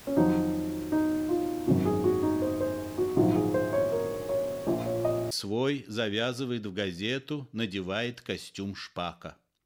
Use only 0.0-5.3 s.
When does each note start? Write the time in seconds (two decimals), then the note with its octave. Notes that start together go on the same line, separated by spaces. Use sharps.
0.07 C#4
0.17 F2 D#3 F#3 D#4
0.92 D#4
1.29 F4
1.66 G#1 F#2 D#3 F#4
1.85 G#4
2.04 F#4
2.23 D#4
2.42 C5
2.61 C5
2.98 F#4
3.16 A#1 G#2 D#3 F#3 F4
3.35 G#4
3.54 C5
3.73 C#5
3.92 A#4
4.29 C#5
4.67 A#1 A#2 F3
4.86 C#5
5.05 D#5